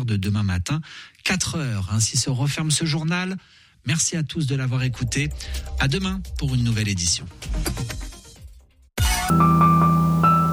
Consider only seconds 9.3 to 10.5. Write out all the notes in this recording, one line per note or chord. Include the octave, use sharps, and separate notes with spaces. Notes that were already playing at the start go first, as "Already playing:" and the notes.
Already playing: E2 E3 G3 E6
D6
D6
D6
E6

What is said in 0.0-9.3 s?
de demain matin, 4 heures. Ainsi se referme ce journal. Merci à tous de l'avoir écouté. À demain pour une nouvelle édition.